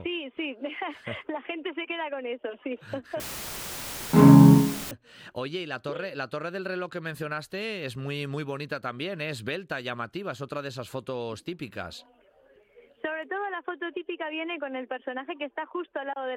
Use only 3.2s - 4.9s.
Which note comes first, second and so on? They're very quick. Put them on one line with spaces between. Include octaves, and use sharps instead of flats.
E2 G#3 C#3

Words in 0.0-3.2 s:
Sí, sí, la gente se queda con eso, sí.